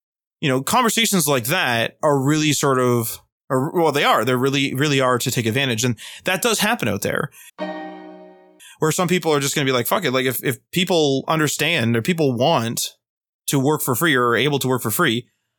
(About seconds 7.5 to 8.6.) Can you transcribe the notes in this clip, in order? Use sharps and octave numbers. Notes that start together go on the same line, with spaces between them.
F#3 D#4 D#5 G5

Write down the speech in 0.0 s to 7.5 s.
you know, conversations like that are really sort of, or, well, they are, they really, really are to take advantage. And that does happen out there